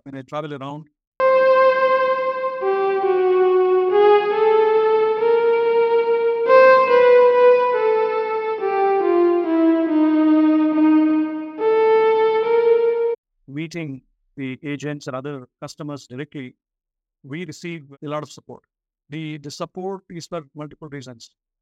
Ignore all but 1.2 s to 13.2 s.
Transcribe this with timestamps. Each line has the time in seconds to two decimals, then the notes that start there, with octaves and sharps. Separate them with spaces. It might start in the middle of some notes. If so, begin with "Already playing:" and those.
Already playing: C5
2.63 G4
3.06 F#4
3.91 G#4
4.34 A4
5.20 A#4
6.48 C5
6.90 B4
7.33 B4
7.76 A4
8.61 G4
9.03 F4
9.46 E4
9.89 D#4
10.74 D#4
11.59 A4
12.45 A#4